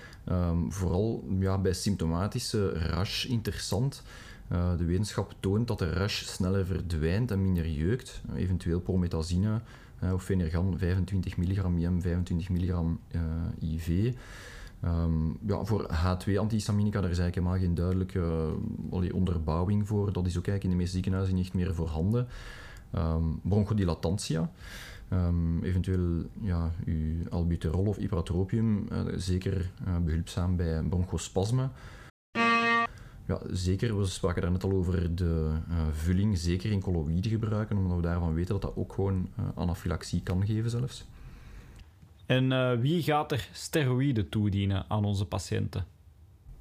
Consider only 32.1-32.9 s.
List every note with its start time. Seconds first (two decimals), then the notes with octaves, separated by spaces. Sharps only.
32.36 A#3